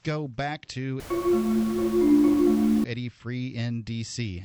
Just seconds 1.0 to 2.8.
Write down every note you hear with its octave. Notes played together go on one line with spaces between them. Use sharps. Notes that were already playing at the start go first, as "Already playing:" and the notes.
F4
A3
F4
F4
D4
F4
A3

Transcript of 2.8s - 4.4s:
Eddie Free in DC.